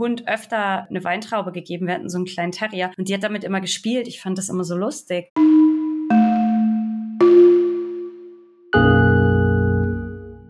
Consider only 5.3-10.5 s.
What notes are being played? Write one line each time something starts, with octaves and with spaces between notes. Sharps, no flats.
D#4
A3
F4
B1 F#2 A#3 G#4 F#6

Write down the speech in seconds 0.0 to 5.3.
Hund öfter eine Weintraube gegeben. Wir hatten so einen kleinen Terrier und die hat damit immer gespielt. Ich fand das immer so lustig.